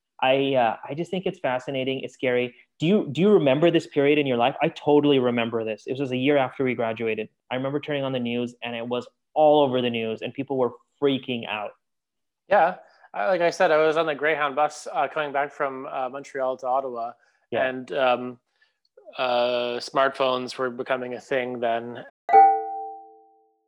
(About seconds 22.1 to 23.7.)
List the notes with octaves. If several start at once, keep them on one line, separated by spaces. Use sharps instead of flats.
F5
E4 A4 C5 G5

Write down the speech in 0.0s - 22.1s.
I uh, I just think it's fascinating. It's scary. Do you do you remember this period in your life? I totally remember this. It was a year after we graduated. I remember turning on the news and it was all over the news and people were freaking out. Yeah, like I said, I was on the Greyhound bus uh, coming back from uh, Montreal to Ottawa, yeah. and um, uh, smartphones were becoming a thing then.